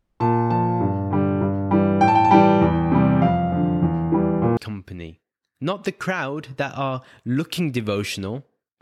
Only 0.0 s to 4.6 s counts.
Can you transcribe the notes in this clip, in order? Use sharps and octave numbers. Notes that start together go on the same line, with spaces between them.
A#2 A5
F3 A5
G2
D3 G3
G2
E3 G3
A2 G5
A5
G5
A5
E3 G3 G5
E2
C3 G3
F2 F5
D3 F3
E2
E3 G3
A#2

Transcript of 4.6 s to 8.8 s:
company, not the crowd that are looking devotional,